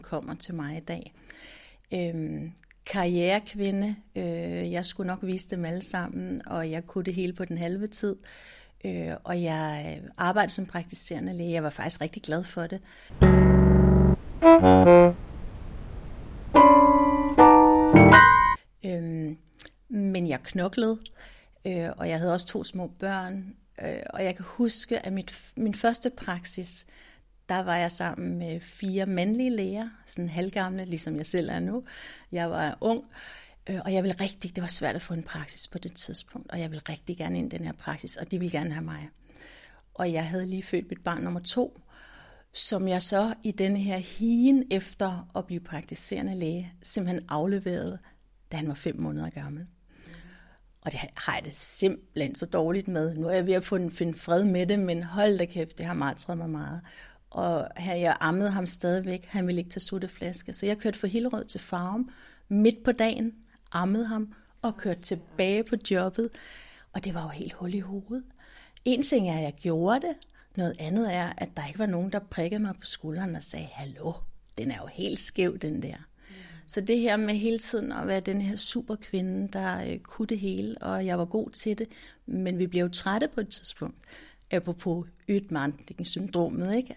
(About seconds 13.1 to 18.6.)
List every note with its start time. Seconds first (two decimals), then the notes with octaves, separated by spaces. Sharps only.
13.22 C#2 F#3
14.44 E4
14.62 F#2
14.85 F3
16.54 C#4 D4 D5 B5 C6
17.38 D#4 B4 F#5 A5 A#5 D6
17.93 D#2 A2 G3 A3 C#7
18.11 B5 C6 F#6 G6 A#6 B6